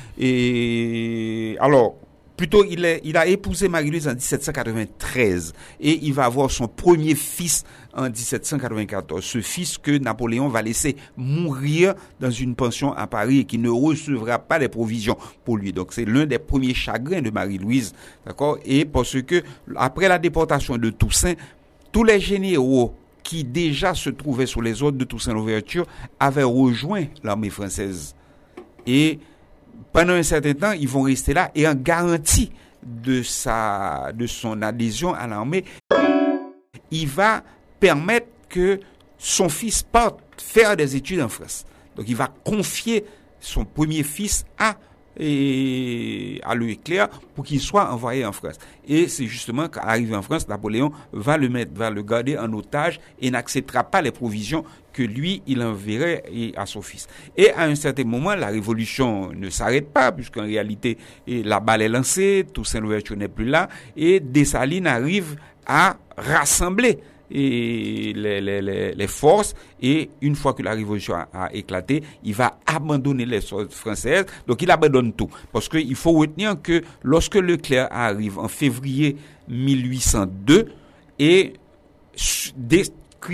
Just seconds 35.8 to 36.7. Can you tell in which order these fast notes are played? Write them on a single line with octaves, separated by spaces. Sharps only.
C#5 E4 C#4 D4 F#4